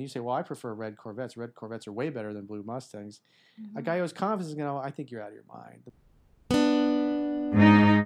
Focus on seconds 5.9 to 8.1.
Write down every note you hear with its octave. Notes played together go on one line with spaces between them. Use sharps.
B3 D4
G#2 D#4